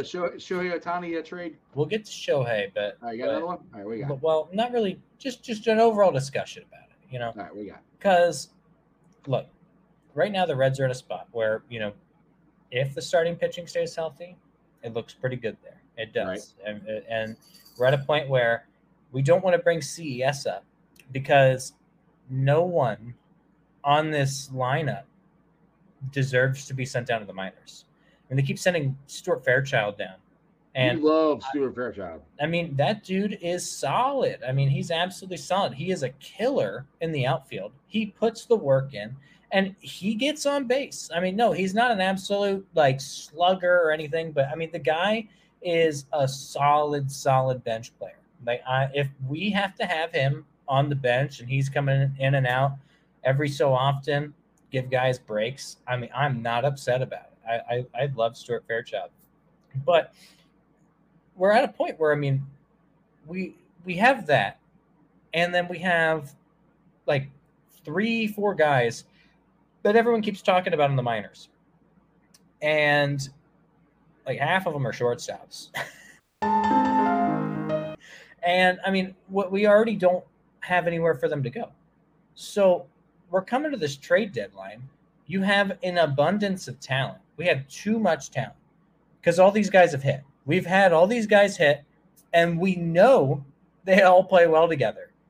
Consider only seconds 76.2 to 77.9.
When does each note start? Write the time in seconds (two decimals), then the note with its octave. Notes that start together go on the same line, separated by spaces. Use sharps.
76.42 G#3 A5
76.64 A5
76.71 C4
76.85 A5
76.99 G#3
77.06 F5
77.27 D#3
77.55 D#3
77.69 D#5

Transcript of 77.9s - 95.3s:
and I mean, what we already don't have anywhere for them to go. So we're coming to this trade deadline. You have an abundance of talent. We have too much talent because all these guys have hit. We've had all these guys hit, and we know they all play well together.